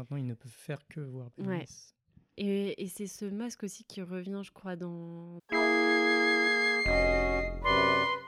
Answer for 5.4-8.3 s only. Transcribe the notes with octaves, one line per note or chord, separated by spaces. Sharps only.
A#3 E4 G#4 G#6 C7
F1 C#4 F#4 D#5
F#2 C3 B4 D5 C6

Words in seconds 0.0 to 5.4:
maintenant, il ne peut faire que voir Bérénice. Et, et c'est ce masque aussi qui revient, je crois, dans,